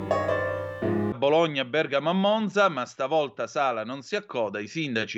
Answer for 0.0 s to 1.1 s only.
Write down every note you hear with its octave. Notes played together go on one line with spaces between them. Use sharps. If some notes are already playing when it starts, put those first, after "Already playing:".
Already playing: G2 D#3 F#3
C#5 D#5
C5 D5
G#2 F3 G#3